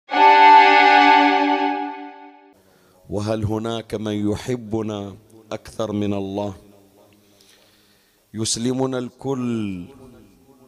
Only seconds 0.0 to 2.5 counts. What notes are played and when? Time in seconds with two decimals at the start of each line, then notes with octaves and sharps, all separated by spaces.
0.11 D4 G4 F#5 G#5